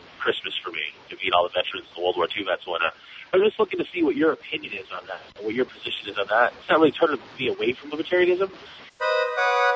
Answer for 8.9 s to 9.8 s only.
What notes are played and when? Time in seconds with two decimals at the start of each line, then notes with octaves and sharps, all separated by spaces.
9.01 B4 C5 D#5 B5
9.37 B4 C#5 F#5 D6 D#6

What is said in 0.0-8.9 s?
Christmas for me to meet all the veterans, the World War II vets, whatnot. I'm just looking to see what your opinion is on that, what your position is on that. It's not really turning me away from libertarianism,